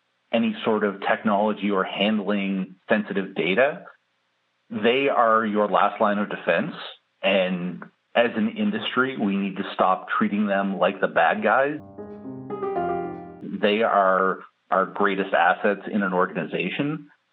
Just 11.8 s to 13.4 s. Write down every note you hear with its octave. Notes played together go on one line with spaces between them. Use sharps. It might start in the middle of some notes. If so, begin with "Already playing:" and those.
Already playing: G2
G#3
C3
G3 G#4
G4
F2 F4
G4
G#2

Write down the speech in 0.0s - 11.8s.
any sort of technology or handling sensitive data they are your last line of defense. And as an industry, we need to stop treating them like the bad guys.